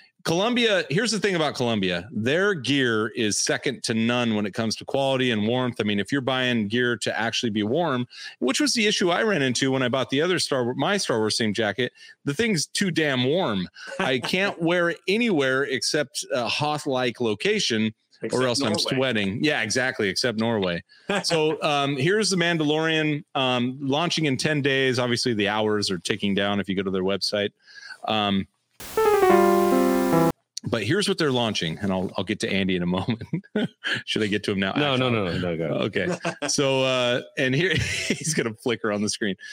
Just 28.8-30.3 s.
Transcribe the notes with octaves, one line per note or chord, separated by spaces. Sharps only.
A4
G#4
G4
F#4
G3 F4
C4
E3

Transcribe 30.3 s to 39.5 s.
but here's what they're launching, and I'll, I'll get to Andy in a moment. Should I get to him now? No, no, Actually, no, no, no, go. Okay. So, uh, and here he's going to flicker on the screen.